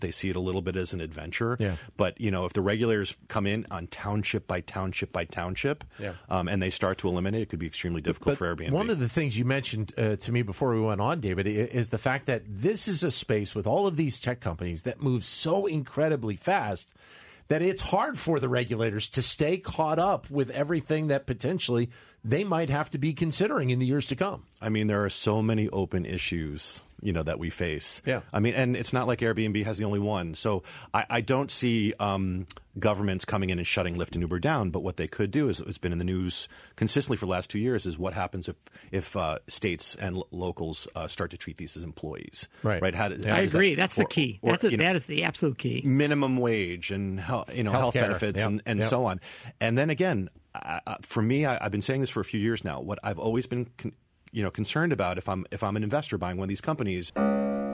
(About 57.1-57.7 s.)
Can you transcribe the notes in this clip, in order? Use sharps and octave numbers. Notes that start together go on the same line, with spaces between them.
C#2